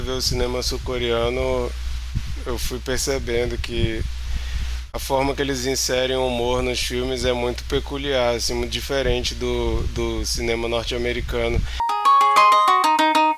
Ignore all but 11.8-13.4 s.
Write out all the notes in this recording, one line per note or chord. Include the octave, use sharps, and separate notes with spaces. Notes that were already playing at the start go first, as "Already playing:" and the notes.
Already playing: A#5
G#4
C#5
G#4
D#5 C6
D#5
F#4
D#4
D#4
D#4